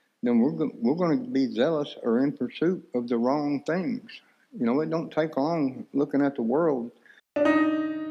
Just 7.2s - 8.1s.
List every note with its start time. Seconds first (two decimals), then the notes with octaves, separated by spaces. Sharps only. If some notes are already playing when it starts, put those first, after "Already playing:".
7.36 D4
7.45 D#4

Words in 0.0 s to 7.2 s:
then we're go- we're going to be zealous or in pursuit of the wrong things. You know, it don't take long looking at the world